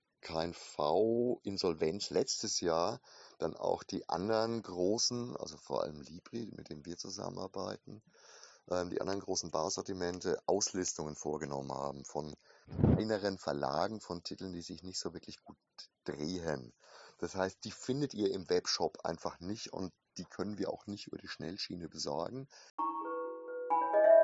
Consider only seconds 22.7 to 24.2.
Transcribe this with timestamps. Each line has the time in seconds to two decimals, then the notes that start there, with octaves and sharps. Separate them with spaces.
22.79 E4 A#5 C#6
23.01 G#4 B4
23.25 F#4
23.48 B4
23.70 E4 G#5 B5
23.81 C#5
23.93 G#4 C#5 D#5
24.04 C#5 E5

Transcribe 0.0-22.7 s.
KNV-Insolvenz letztes Jahr dann auch die anderen großen, also vor allem Libri, mit denen wir zusammenarbeiten, die anderen großen Barsortimente Auslistungen vorgenommen haben von inneren Verlagen von Titeln, die sich nicht so wirklich gut drehen. Das heißt, die findet ihr im Webshop einfach nicht und die können wir auch nicht über die Schnellschiene besorgen.